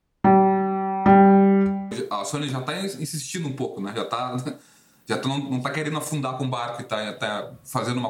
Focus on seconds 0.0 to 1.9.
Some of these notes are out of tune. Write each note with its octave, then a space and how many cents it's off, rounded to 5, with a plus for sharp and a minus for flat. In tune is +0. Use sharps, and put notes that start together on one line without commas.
G3 -30
G3 +0